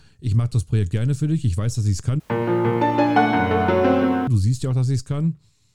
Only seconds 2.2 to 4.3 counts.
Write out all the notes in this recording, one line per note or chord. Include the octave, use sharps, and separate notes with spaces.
A#2
F3
A#2
D4 A5
D4 G#5
A3 F#5
F#2
A3
F#3
C4
C4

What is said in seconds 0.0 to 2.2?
ich mache das Projekt gerne für dich. Ich weiß, dass ich es kann.